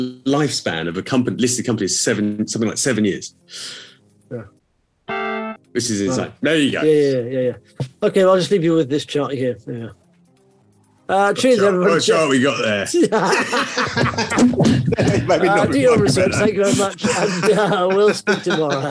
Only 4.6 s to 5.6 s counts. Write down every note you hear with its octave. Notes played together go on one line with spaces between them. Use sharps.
A3 G4 A4 F5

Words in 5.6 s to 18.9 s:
Which is insane. Right. There you go. Yeah, yeah, yeah, yeah. Okay, well, I'll just leave you with this chart here. Yeah. Uh, cheers, everybody. What chart we got there? uh, do your research. Thank you very much. And uh, we'll speak tomorrow.